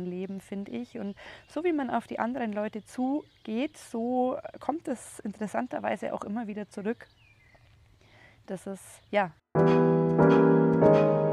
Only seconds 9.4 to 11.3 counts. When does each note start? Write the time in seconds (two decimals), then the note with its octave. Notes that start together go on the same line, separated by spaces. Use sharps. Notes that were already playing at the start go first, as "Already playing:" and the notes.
9.55 E3 G3 B3
10.18 E3 G3 A#3 C#4
10.81 D#3 G#3 D#4 G#4 C#5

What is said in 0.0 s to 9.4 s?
Leben, finde ich. Und so wie man auf die anderen Leute zugeht, so kommt es interessanterweise auch immer wieder zurück. Das ist ja